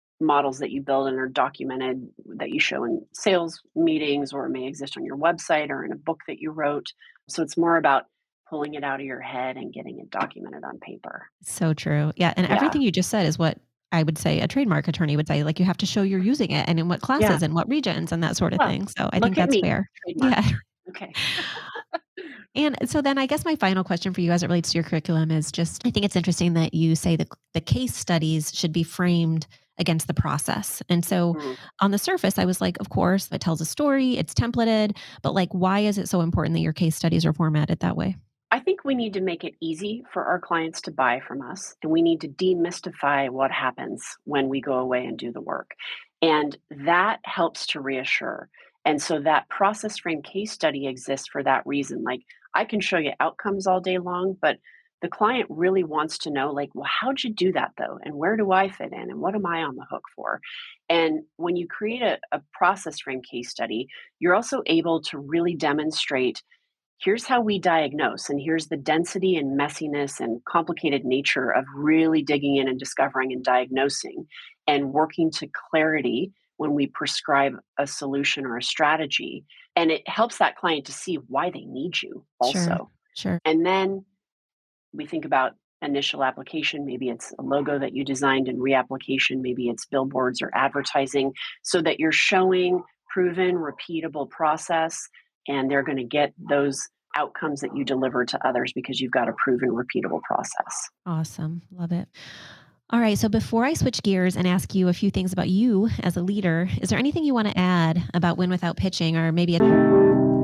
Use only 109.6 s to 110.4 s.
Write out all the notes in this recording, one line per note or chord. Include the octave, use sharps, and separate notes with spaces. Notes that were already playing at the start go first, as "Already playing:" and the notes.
Already playing: C3 A3
D#3
G3
C3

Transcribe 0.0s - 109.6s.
models that you build and are documented that you show in sales meetings or may exist on your website or in a book that you wrote. So it's more about pulling it out of your head and getting it documented on paper. So true. Yeah. And Yeah. everything you just said is what I would say a trademark attorney would say. Like you have to show you're using it and in what classes and what regions and that sort of Well, thing. So I think that's me. fair. Trademark. Yeah. Okay. And so then I guess my final question for you as it relates to your curriculum is just I think it's interesting that you say that the case studies should be framed against the process. And so Mm. on the surface, I was like, of course, it tells a story, it's templated, but like, why is it so important that your case studies are formatted that way? I think we need to make it easy for our clients to buy from us, and we need to demystify what happens when we go away and do the work. And that helps to reassure. And so that process frame case study exists for that reason. Like, I can show you outcomes all day long, but the client really wants to know, like, well, how'd you do that though? And where do I fit in? And what am I on the hook for? And when you create a, a process frame case study, you're also able to really demonstrate here's how we diagnose and here's the density and messiness and complicated nature of really digging in and discovering and diagnosing and working to clarity when we prescribe a solution or a strategy and it helps that client to see why they need you also Sure. Sure. and then we think about initial application maybe it's a logo that you designed and reapplication maybe it's billboards or advertising so that you're showing proven repeatable process and they're going to get those outcomes that you deliver to others because you've got a proven repeatable process. Awesome. Love it. All right. So before I switch gears and ask you a few things about you as a leader, is there anything you want to add about win without pitching or maybe a